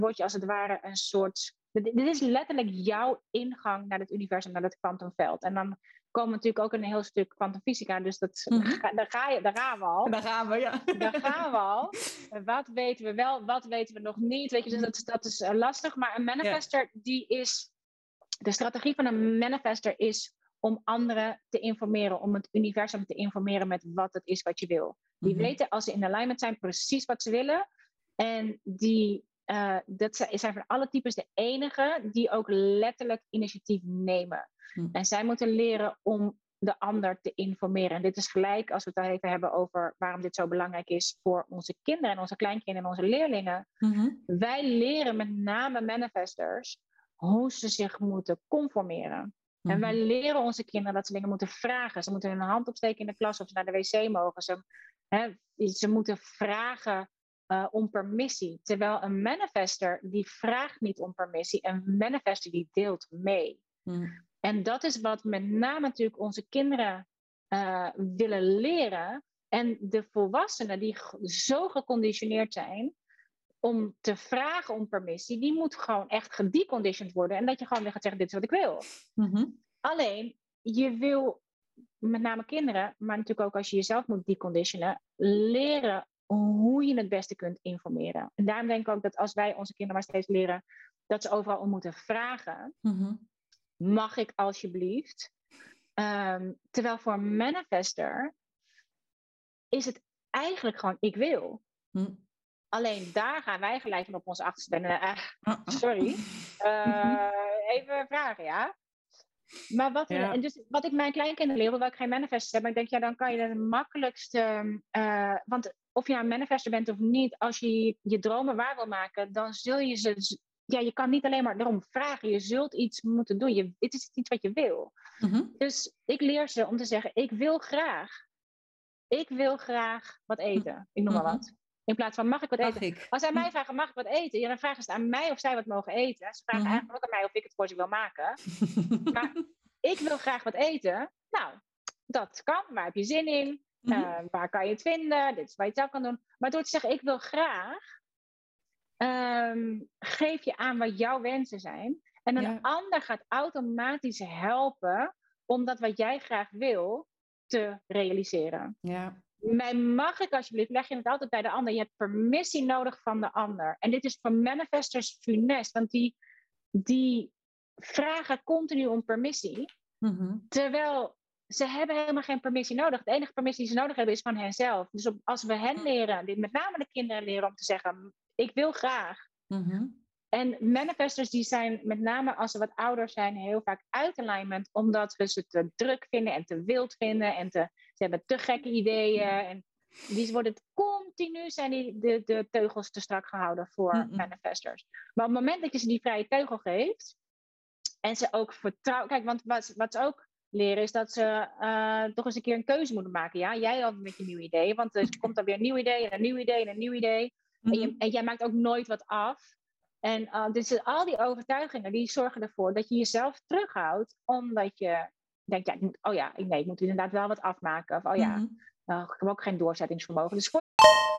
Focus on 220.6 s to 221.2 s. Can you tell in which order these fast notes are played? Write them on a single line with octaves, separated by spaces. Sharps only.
A5 C6 D#5